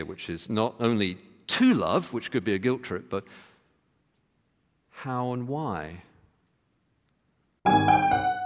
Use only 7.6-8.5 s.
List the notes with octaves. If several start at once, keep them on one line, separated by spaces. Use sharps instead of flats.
G#1 G#2 D#3 G3 G#5
G5
F#5